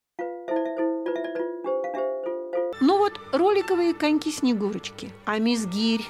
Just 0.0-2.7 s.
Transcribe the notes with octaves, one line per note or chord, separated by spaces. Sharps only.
F4 B4 F5
E4 A4 C5 E5
D5
E5
E4 A4 C5
F4 B4 D5
E5
D5
F4 B4 D5
D4 G4 C5
F5
D4 G4 C5 E5
F4 A4 C5
F4 A4 C5 F5